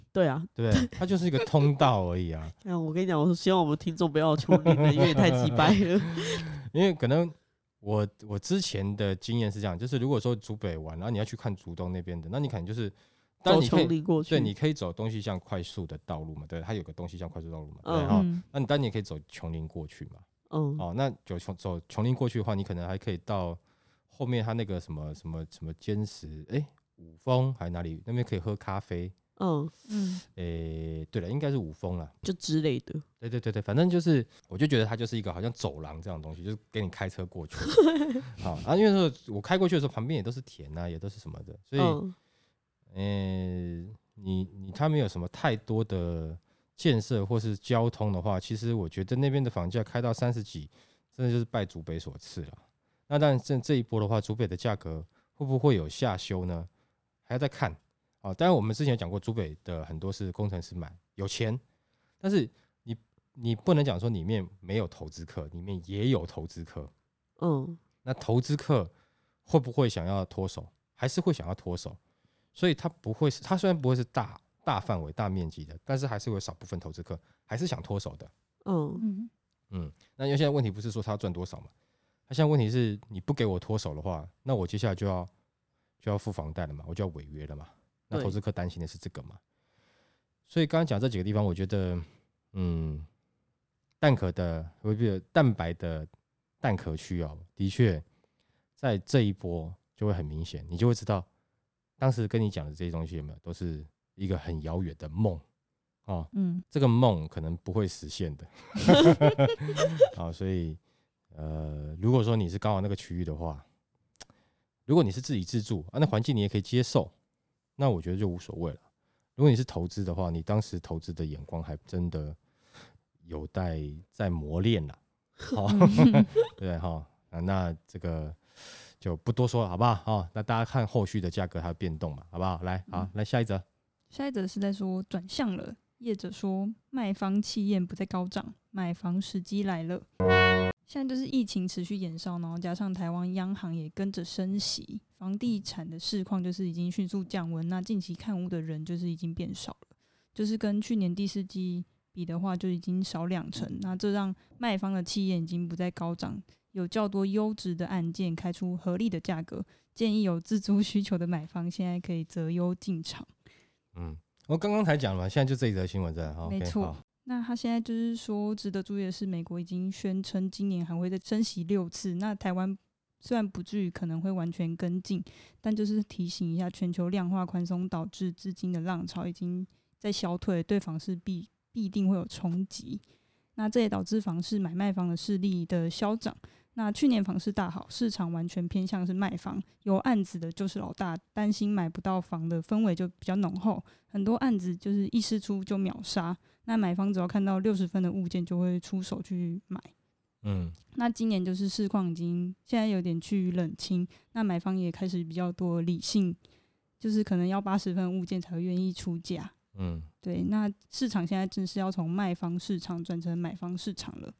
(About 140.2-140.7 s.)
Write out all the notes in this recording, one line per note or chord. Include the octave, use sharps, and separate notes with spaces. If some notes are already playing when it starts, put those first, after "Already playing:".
Already playing: F#2
F#4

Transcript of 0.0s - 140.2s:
对啊，对不对？它就是一个通道而已啊， 那我跟你讲，我希望我们听众不要出力了，因为也太鸡掰了。因为可能我我之前的经验是这样，就是如果说竹北玩，然后你要去看竹东那边的，那你可能就是，当你可以。过去，对，你可以走东西向快速的道路嘛，对，它有个东西向快速道路嘛，对嗯哈、嗯那你当然你也可以走琼林过去嘛，嗯，哦，那走琼走琼林过去的话，你可能还可以到后面它那个什么什么什么坚石，哎，五峰还哪里那边可以喝咖啡，嗯，嗯诶，对了，应该是五峰啦。就之类的，对对对对，反正就是，我就觉得它就是一个好像走廊这样的东西，就是给你开车过去。好啊，因为说我开过去的时候，旁边也都是田啊，也都是什么的，所以，嗯，呃，你你它没有什么太多的建设或是交通的话，其实我觉得那边的房价开到三十几，真的就是拜祖北所赐了。那但这这一波的话，祖北的价格会不会有下修呢？还要再看。啊，当然我们之前讲过，珠北的很多是工程师买，有钱，但是你你不能讲说里面没有投资客，里面也有投资客。嗯，那投资客会不会想要脱手？还是会想要脱手？所以它不会是，它虽然不会是大大范围、大面积的，但是还是会有少部分投资客还是想脱手的。嗯，嗯嗯，那因为现在问题不是说他要赚多少嘛，他现在问题是你不给我脱手的话，那我接下来就要就要付房贷了嘛，我就要违约了嘛。那投资客担心的是这个嘛？所以刚刚讲这几个地方，我觉得，嗯，蛋壳的不不蛋白的蛋壳区哦，的确在这一波就会很明显，你就会知道，当时跟你讲的这些东西有没有，都是一个很遥远的梦哦。嗯这个梦可能不会实现的。啊，所以呃，如果说你是刚好那个区域的话，如果你是自己自住啊，那环境你也可以接受，那我觉得就无所谓了。如果你是投资的话，你当时投资的眼光还真的有待再磨练了。好，对哈啊，那这个就不多说了，好不好？好，那大家看后续的价格还有变动嘛，好不好？来，好，来下一则。下一则是在说转向了，业者说卖方气焰不再高涨，买房时机来了。